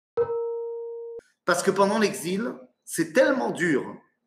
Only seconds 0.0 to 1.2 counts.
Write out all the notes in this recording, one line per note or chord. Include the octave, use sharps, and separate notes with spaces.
A#4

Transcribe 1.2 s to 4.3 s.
Parce que pendant l'exil, c'est tellement dur.